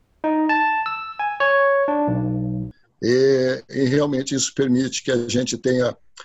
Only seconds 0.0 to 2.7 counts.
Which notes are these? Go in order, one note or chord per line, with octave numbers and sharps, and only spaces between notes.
D#4
A5
E6
G#5
C#5
D4
B1